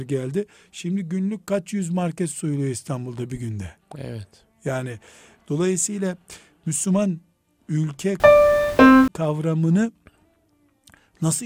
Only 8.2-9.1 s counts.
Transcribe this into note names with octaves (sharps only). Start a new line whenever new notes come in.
D5
C4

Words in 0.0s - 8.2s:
geldi. Şimdi günlük kaç yüz market soyuluyor İstanbul'da bir günde. evet. Yani dolayısıyla Müslüman ülke